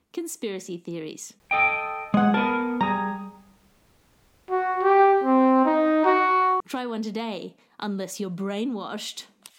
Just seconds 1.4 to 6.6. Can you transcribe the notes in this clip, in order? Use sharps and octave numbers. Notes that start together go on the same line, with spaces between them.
A4 D#5 G5
G#3 G#4 F#5
B3 A#4 A5
G3 G#4 A#5
F#4
G4
C4
D#4
F#4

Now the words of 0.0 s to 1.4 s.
Conspiracy theories.